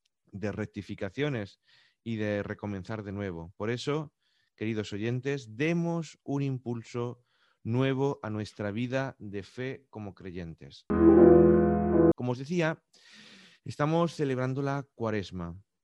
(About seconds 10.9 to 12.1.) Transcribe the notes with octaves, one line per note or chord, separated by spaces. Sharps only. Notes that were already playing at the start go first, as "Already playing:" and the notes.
Already playing: E2 E3 G#3
E4
G4
E2 E3 G#3 F4
E3 G#3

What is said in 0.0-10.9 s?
de rectificaciones y de recomenzar de nuevo. Por eso, queridos oyentes, demos un impulso nuevo a nuestra vida de fe como creyentes.